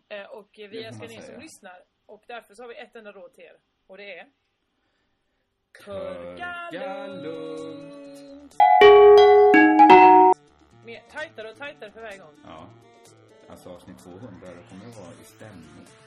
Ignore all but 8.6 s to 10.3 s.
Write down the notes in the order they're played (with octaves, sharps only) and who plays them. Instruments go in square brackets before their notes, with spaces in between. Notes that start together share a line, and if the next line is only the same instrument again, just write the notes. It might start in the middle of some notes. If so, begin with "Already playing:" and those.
Already playing: [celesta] F5 G#5 [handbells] F#5
[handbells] G#4
F#5
D#4
[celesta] G#5
[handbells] F#4 [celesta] F#5 A#5